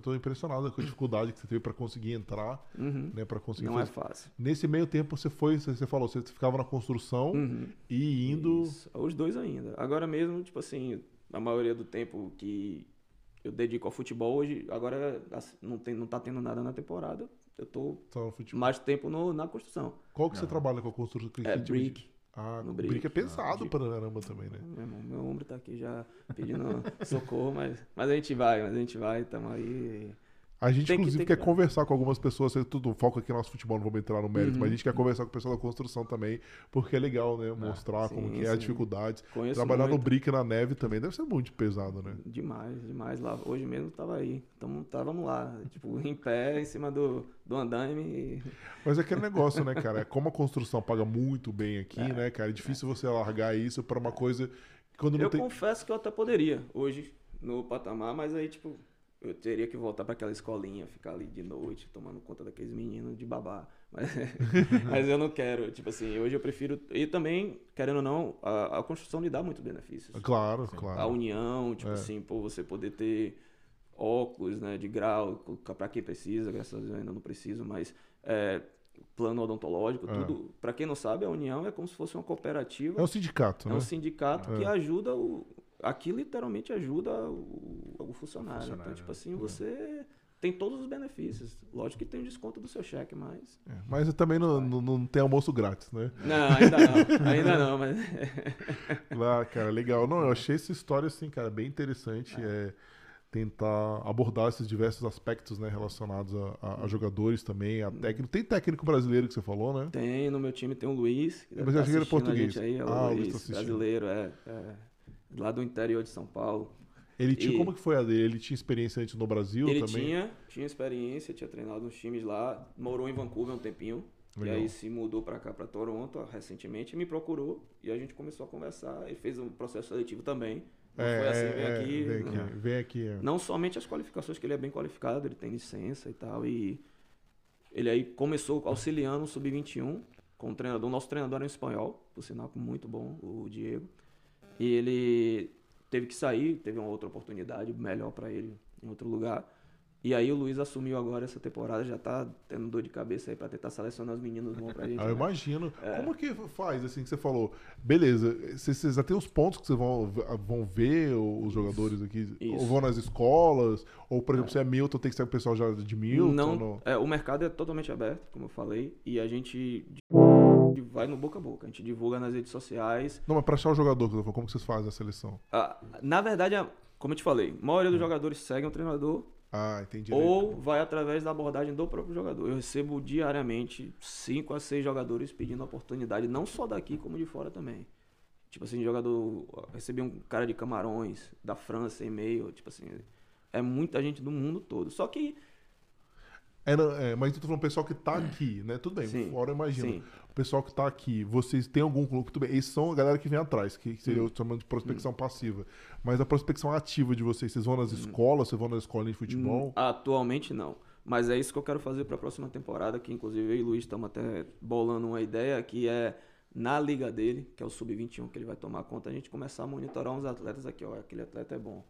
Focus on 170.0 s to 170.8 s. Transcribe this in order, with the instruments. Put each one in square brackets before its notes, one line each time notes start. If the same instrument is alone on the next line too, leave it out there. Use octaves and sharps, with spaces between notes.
[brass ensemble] C3 E3 [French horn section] G3 C4 E4 A4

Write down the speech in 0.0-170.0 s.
Eu tô impressionado com a dificuldade que você teve para conseguir entrar, uhum. né, para conseguir Não fazer. é fácil. Nesse meio tempo você foi, você falou, você ficava na construção uhum. e indo Isso. Os dois ainda. Agora mesmo, tipo assim, a maioria do tempo que eu dedico ao futebol hoje, agora não tem não tá tendo nada na temporada. Eu tô mais tempo no, na construção. Qual que não. você trabalha com a construção? É, brick. Ah, no brick. brick é pesado ah, pra caramba também, né? Meu, irmão, meu ombro tá aqui já pedindo socorro, mas, mas a gente vai, mas a gente vai, estamos aí. A gente, tem inclusive, que, quer que... conversar com algumas pessoas, tudo foco aqui no nosso futebol, não vamos entrar no mérito, uhum. mas a gente quer conversar com o pessoal da construção também, porque é legal, né? Mostrar ah, sim, como que é as dificuldades. Conheço Trabalhar muito. no brick na neve também deve ser muito pesado, né? Demais, demais. Lá, hoje mesmo tava aí. Então, távamos lá, tipo, em pé, em cima do, do andaime. E... Mas é aquele negócio, né, cara? É como a construção paga muito bem aqui, é, né, cara? É difícil é. você largar isso para uma coisa quando não eu tem... confesso que eu até poderia hoje no patamar, mas aí, tipo, eu teria que voltar para aquela escolinha, ficar ali de noite, tomando conta daqueles meninos de babá. Mas, mas eu não quero. Tipo assim, hoje eu prefiro. E também, querendo ou não, a, a construção lhe dá muitos benefícios. Claro, claro. A união, tipo é. assim, pô, você poder ter óculos, né, de grau, para quem precisa, graças a Deus eu ainda não preciso, mas é, plano odontológico, é. tudo. Para quem não sabe, a União é como se fosse uma cooperativa. É um sindicato, é né? É um sindicato que ajuda o, aqui literalmente ajuda o, o funcionário. O funcionário então, tipo assim, é. você tem todos os benefícios. Lógico que tem o desconto do seu cheque, mas. É, mas também não, não, não, tem almoço grátis, né? Não, ainda não. ainda não, mas. Lá, cara, legal. Não, eu achei essa história, assim, cara, bem interessante. É. é tentar abordar esses diversos aspectos né, relacionados a, a, a, jogadores também, a técnico. Tem técnico brasileiro que você falou, né? Tem, no meu time tem o Luiz. Que mas eu achei que era português. Aí, é o ah, Luiz, Luiz tá brasileiro, é, é lá do interior de São Paulo. Ele tinha, e como que foi a dele? Ele tinha experiência antes no Brasil ele também? Ele tinha, tinha experiência, tinha treinado nos times lá, morou em Vancouver um tempinho. Legal. E aí se mudou para cá, para Toronto, recentemente, me procurou e a gente começou a conversar. Ele fez um processo seletivo também. Não é, foi assim, vem é, aqui. Vem aqui, não. Vem aqui é. não somente as qualificações, que ele é bem qualificado, ele tem licença e tal. E ele aí começou auxiliando o Sub-21 com o treinador. O nosso treinador era em espanhol, por sinal, muito bom, o Diego. E ele teve que sair, teve uma outra oportunidade melhor para ele em outro lugar. E aí o Luiz assumiu agora essa temporada, já tá tendo dor de cabeça aí pra tentar selecionar os meninos bons pra gente. Ah, eu né? imagino. É. Como que faz, assim, que você falou? Beleza, vocês já tem os pontos que vocês vão, vão ver os jogadores aqui? Isso. Ou vão nas escolas? Ou, por exemplo, é. se é Milton, tem que ser o pessoal já de Milton? Não, não? É, o mercado é totalmente aberto, como eu falei, e a gente